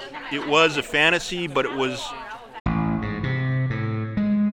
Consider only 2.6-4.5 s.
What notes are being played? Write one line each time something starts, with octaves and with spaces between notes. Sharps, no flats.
A1
G#2
C3
A2
G#3